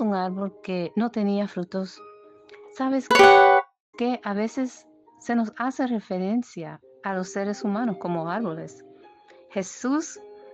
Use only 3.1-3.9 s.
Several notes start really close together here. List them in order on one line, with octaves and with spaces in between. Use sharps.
B4 C#5 G4 F#5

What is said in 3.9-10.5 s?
qué? A veces se nos hace referencia a los seres humanos como árboles. Jesús